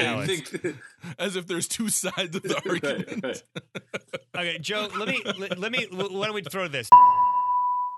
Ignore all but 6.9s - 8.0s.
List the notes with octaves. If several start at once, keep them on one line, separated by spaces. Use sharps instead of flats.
B5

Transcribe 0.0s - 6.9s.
I ballots. think that- As if there's two sides of the argument. right, right. Okay, Joe, let me let, let me why don't we throw this?